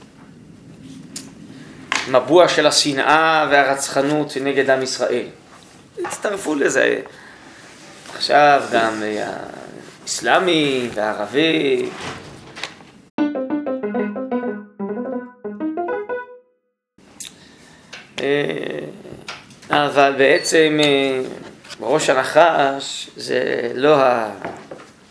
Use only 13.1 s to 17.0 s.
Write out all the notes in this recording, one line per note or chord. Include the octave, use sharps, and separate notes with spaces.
D4
C4
D4
C4
G#3
B3
G#3
C4
B3
B3
G#3
G3
G#3
B3
C4
B3
G#3
D#4
F4
B4
G#4
B4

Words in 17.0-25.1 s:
אה, אבל בעצם אה, בראש הנחש זה לא